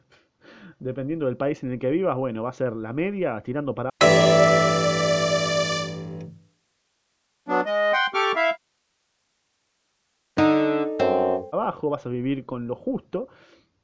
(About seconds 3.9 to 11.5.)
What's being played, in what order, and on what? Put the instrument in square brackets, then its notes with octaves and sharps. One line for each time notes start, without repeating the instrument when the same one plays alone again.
[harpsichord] A1 G2 [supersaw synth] D5 [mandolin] E5
[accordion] F#3 B3 D4
G#3 D#5
F#5 G5 C6
G4 A4 C#6 D6 F6
E4 E5 F5
[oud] D3 [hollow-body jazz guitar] D#4
[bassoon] F#2 [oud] C4